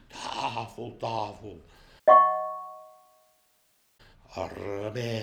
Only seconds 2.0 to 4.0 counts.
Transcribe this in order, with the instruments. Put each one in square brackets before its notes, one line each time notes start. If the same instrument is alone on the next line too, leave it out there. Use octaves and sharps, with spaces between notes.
[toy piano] D#5 F#5 C#6